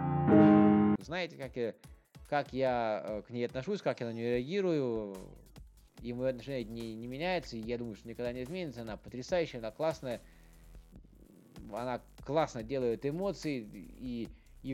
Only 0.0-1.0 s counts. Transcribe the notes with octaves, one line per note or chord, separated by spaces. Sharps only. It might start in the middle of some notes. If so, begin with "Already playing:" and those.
Already playing: F2 D3 C4
G#2 D#3 G#3 D#4